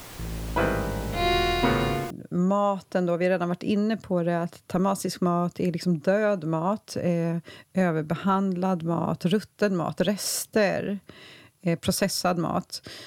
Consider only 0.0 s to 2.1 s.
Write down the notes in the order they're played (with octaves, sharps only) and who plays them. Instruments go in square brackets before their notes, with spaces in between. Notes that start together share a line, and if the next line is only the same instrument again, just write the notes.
[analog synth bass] A1
[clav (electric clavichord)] G#2 D#3 G3 [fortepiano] C4 E4 B4
[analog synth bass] E1 [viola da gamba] F4 F#4
[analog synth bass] G#1 [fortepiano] A2 A#3 B3 [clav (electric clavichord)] C#3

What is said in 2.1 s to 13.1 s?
maten då. Vi har redan varit inne på det att tamasisk mat är liksom död mat, eh, överbehandlad mat, rutten mat, rester, eh, processad mat.